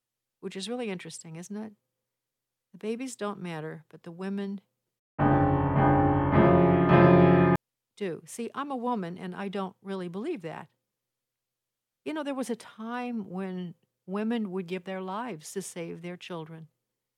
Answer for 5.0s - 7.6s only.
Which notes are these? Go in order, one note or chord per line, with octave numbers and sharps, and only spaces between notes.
G1 F2 C#3
G1 F2 C#3
F#2 C#3 F3
F#2 C#3 F3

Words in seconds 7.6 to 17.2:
do. See, I'm a woman and I don't really believe that. You know, there was a time when women would give their lives to save their children.